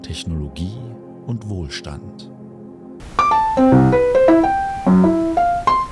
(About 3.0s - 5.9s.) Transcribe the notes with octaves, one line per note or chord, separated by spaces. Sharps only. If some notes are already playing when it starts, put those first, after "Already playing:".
D6
A5
C4
C2
B4
C5
E4
G5
F#2
E4
F5
C6